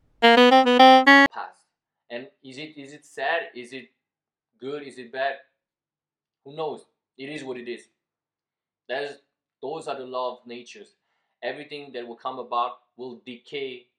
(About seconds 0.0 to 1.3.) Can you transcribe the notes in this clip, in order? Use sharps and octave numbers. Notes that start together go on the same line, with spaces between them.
A#3
B3
C4
B3
C4
C#4